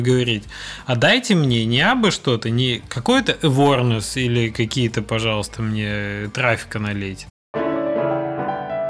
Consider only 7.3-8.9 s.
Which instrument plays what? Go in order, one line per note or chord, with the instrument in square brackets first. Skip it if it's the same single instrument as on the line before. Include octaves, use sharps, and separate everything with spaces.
[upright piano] D3 A3 C#4 E4 [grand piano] D5
[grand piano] E5
C#5
D5
D5
[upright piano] C#3 E3 A3 [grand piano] E5
[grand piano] G5
F#5
[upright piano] D3 G3 B3 [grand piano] F#5
[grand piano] G5
F#5
E5